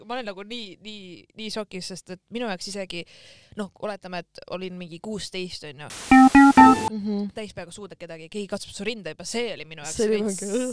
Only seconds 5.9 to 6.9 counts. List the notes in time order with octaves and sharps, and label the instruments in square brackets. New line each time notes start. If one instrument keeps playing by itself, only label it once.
[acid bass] C4
C#4
[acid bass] C4 [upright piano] A5